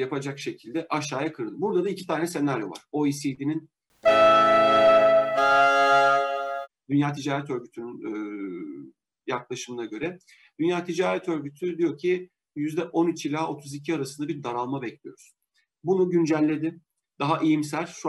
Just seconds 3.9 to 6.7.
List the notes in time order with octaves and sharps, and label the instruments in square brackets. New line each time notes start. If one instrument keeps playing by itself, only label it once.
[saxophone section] A2 C#3 E5
C#4 G#4 F5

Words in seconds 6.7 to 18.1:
Dünya Ticaret Örgütü'nün e, yaklaşımına göre. Dünya Ticaret Örgütü diyor ki %13 ila 32 arasında bir daralma bekliyoruz. Bunu güncelledi. Daha iyimser şu